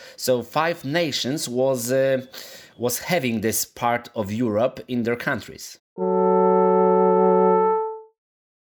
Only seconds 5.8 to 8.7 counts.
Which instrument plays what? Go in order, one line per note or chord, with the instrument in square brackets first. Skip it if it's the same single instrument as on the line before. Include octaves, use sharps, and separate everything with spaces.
[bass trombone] F#3 [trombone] A4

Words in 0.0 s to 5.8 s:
So five nations was uh, was having this part of Europe in their countries.